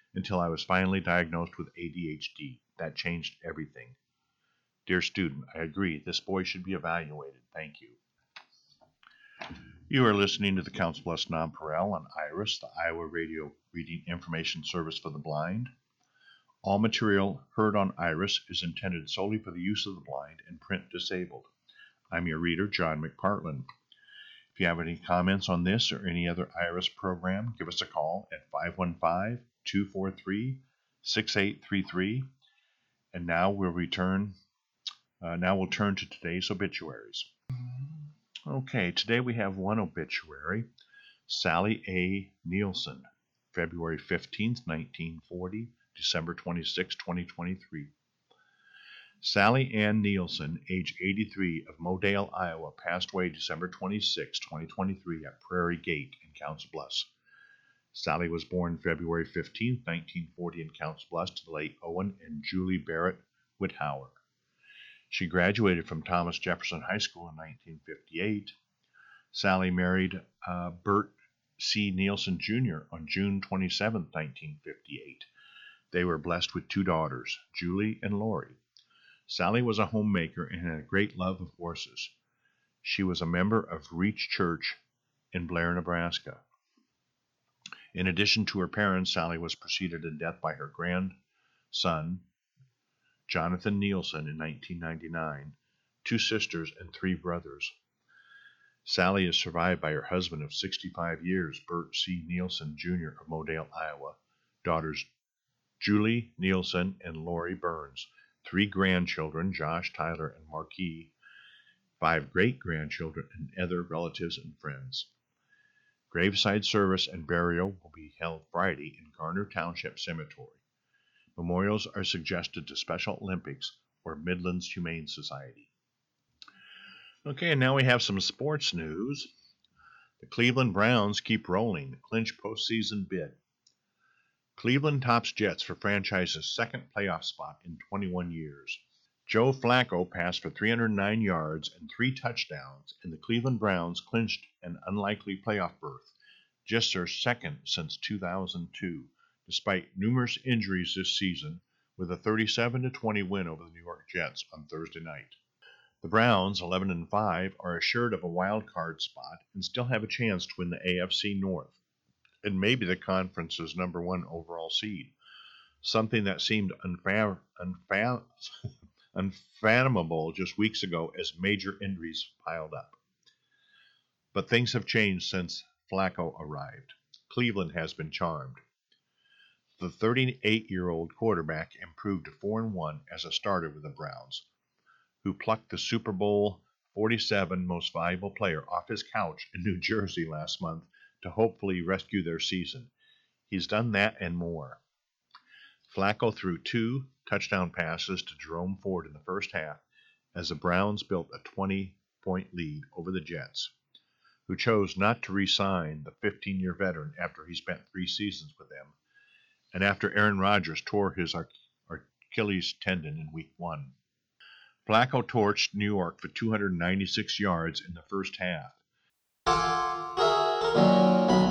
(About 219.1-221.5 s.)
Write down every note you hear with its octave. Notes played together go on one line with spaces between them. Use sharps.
F4 A4 F#5 G#5 A5 D6
F#4 G#4 A#4 E5
A4 A#4
A#2 D#3 F#3 C#4
B1 F#3 B5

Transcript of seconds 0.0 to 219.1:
until I was finally diagnosed with ADHD. That changed everything. Dear student, I agree. This boy should be evaluated. Thank you. You are listening to the Council Bluffs Nonpareil on IRIS, the Iowa Radio Reading Information Service for the Blind. All material heard on IRIS is intended solely for the use of the blind and print disabled. I'm your reader, John McPartland. If you have any comments on this or any other IRIS program, give us a call at 515 243 6833 and now we'll return. Uh, now we'll turn to today's obituaries. Okay, today we have one obituary Sally A. Nielsen, February 15th, 1940, December 26, 2023. Sally Ann Nielsen, age 83, of Modale, Iowa, passed away December 26, 2023, at Prairie Gate in Council Bluffs. Sally was born February 15, 1940, in Council Bluffs to the late Owen and Julie Barrett Whithauer. She graduated from Thomas Jefferson High School in 1958. Sally married uh, Bert C. Nielsen Jr. on June 27, 1958. They were blessed with two daughters, Julie and Lori. Sally was a homemaker and had a great love of horses. She was a member of Reach Church in Blair, Nebraska. In addition to her parents, Sally was preceded in death by her grandson, Jonathan Nielsen, in 1999, two sisters, and three brothers. Sally is survived by her husband of 65 years, Bert C. Nielsen Jr. of Modale, Iowa, daughters Julie Nielsen and Lori Burns, three grandchildren, Josh, Tyler, and Marquis, five great grandchildren, and other relatives and friends. Graveside service and burial will be held Friday in Garner Township Cemetery. Memorials are suggested to Special Olympics or Midlands Humane Society. Okay, and now we have some sports news. The Cleveland Browns keep rolling, clinch postseason bid. Cleveland tops Jets for franchise's second playoff spot in 21 years. Joe Flacco passed for 309 yards and three touchdowns, and the Cleveland Browns clinched an unlikely playoff berth, just their second since 2002, despite numerous injuries this season, with a 37 20 win over the New York Jets on Thursday night. The Browns, 11 and 5, are assured of a wild card spot and still have a chance to win the AFC North and maybe the conference's number one overall seed, something that seemed unfa- unfa- unfathomable just weeks ago as major injuries piled up. But things have changed since Flacco arrived. Cleveland has been charmed. The 38 year old quarterback improved to 4 1 as a starter with the Browns, who plucked the Super Bowl 47 most valuable player off his couch in New Jersey last month to hopefully rescue their season. He's done that and more. Flacco threw two touchdown passes to Jerome Ford in the first half as the Browns built a 20 point lead over the Jets, who chose not to re sign the 15 year veteran after he spent three seasons with them, and after Aaron Rodgers tore his Achilles tendon in week one. Flacco torched New York for 296 yards in the first half